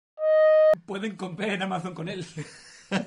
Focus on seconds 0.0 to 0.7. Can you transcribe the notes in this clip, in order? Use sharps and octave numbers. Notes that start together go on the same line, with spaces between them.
D#5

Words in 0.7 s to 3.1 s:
Pueden comprar en Amazon con él.